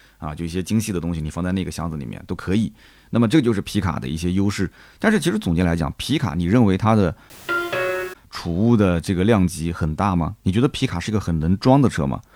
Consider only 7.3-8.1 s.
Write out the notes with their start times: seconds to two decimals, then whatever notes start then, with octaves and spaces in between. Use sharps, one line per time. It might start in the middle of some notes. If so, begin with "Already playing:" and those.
7.49 F4
7.72 F#3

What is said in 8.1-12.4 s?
储物的这个量级很大吗？你觉得皮卡是一个很能装的车吗？